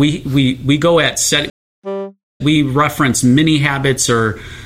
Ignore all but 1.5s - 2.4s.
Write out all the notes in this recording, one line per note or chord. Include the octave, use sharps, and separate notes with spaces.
G3